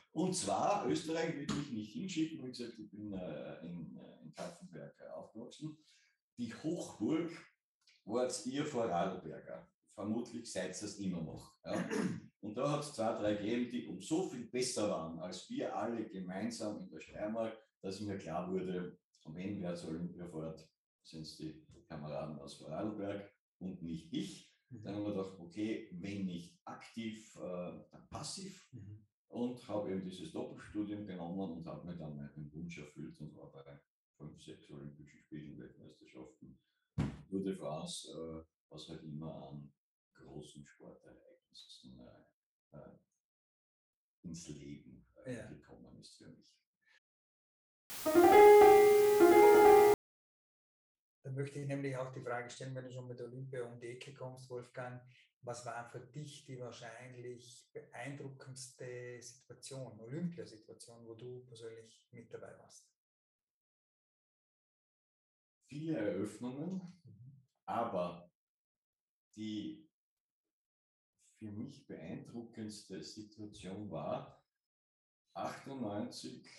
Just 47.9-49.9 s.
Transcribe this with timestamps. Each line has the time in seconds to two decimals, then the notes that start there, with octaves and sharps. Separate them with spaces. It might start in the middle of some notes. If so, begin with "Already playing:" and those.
48.06 D#4
48.15 F4
48.23 G4
48.32 G#4
48.61 G4
49.20 F4
49.31 G#4
49.42 A#4
49.54 G#4
49.65 G4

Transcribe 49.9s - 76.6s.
Da möchte ich nämlich auch die Frage stellen, wenn du schon mit Olympia um die Ecke kommst, Wolfgang, was war für dich die wahrscheinlich beeindruckendste Situation, Olympiasituation, wo du persönlich mit dabei warst? Viele Eröffnungen, mhm. aber die für mich beeindruckendste Situation war 98